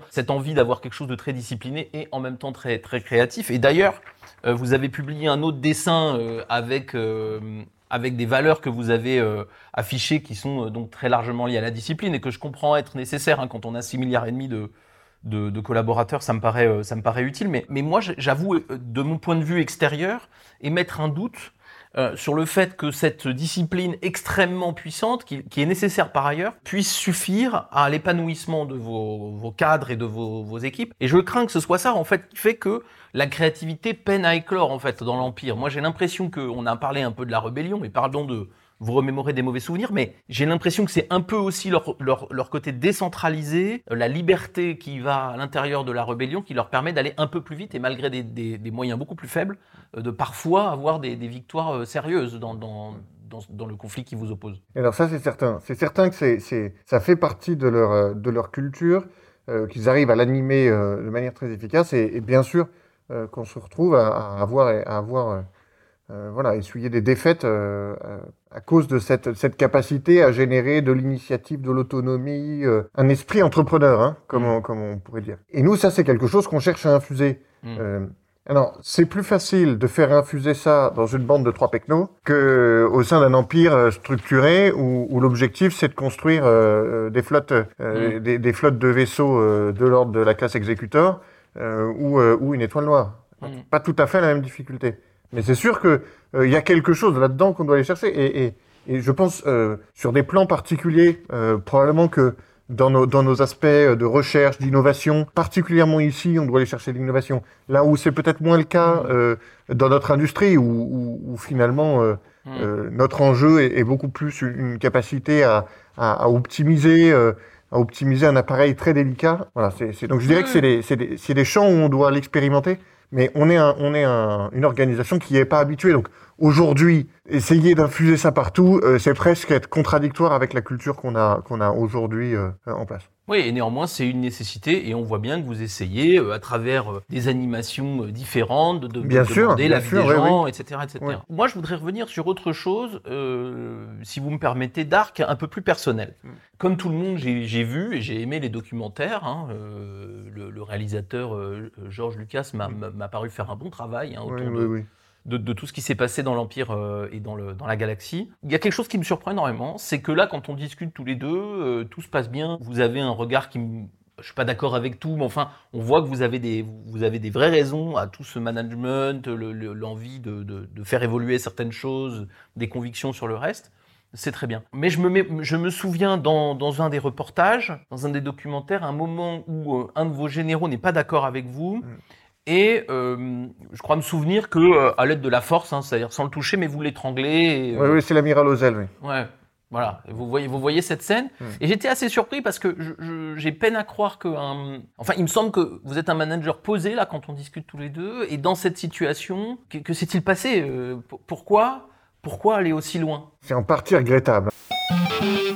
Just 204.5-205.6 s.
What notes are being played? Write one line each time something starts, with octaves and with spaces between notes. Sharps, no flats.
F#5
F3
A4 G5
G#3 G4
G3 G4